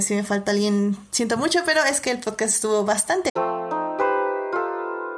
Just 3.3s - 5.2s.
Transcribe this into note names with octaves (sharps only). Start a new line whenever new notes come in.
F3 A3 C4 G5
D#4
G4 B4 C5
F4 A4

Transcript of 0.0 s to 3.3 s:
si me falta alguien, siento mucho, pero es que el podcast estuvo bastante